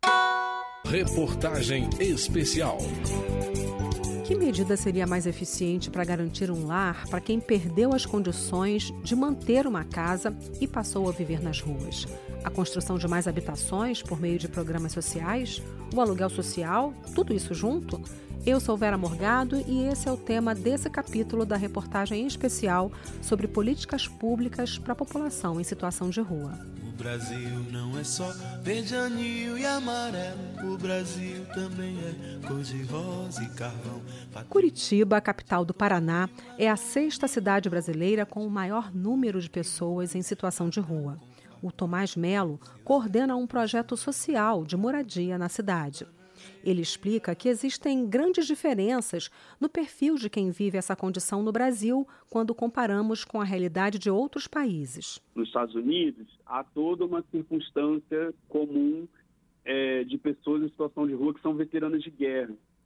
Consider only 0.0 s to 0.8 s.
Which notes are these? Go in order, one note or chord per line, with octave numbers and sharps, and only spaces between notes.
F#4 B4